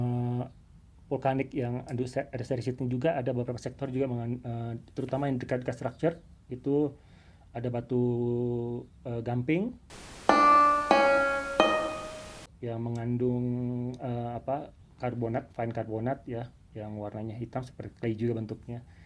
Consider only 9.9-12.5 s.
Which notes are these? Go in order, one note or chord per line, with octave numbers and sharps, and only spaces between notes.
D4
C#4
D#5